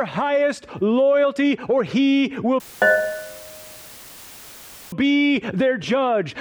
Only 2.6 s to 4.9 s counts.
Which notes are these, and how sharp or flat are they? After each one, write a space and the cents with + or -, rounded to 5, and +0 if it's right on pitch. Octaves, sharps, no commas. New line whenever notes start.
C5 +0 D#5 +0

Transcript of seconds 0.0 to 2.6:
highest loyalty or he will